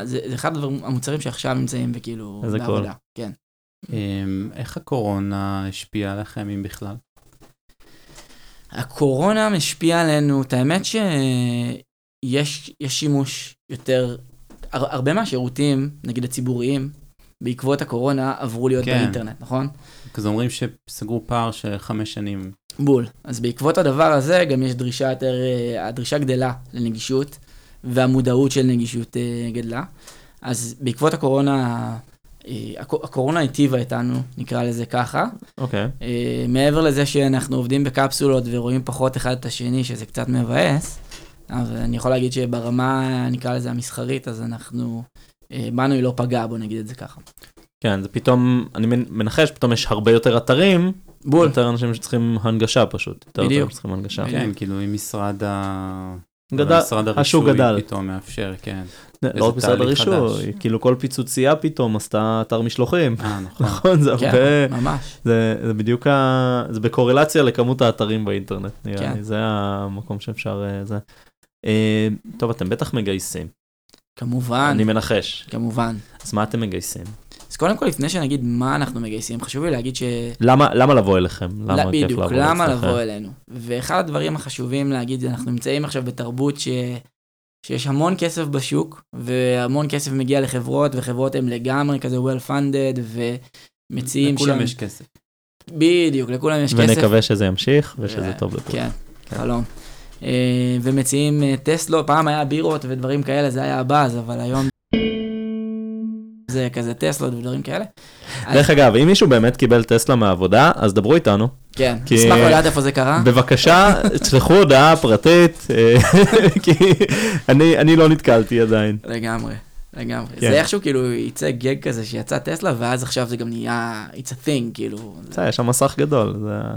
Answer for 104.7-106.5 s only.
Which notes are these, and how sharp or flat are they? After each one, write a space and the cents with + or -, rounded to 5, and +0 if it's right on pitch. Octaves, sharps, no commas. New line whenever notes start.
A3 +5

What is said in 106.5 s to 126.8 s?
זה כזה טסלות ודברים כאלה. דרך אגב, אם מישהו באמת קיבל טסלה מהעבודה, אז דברו איתנו. כן, נשמח לדעת איפה זה קרה. בבקשה, תשלחו הודעה פרטית, אה, כי אני אני לא נתקלתי עדיין. לגמרי, לגמרי. כן. זה איכשהו כאילו יצא גג כזה שיצא טסלה, ואז עכשיו זה גם נהיה, it's a thing, כאילו, בסדר, יש שם מסך גדול. זה-